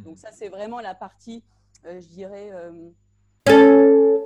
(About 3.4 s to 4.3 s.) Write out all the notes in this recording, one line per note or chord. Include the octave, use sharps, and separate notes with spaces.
C#4 A4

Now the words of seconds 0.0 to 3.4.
Donc ça, c'est vraiment la partie, euh, je dirais, euh,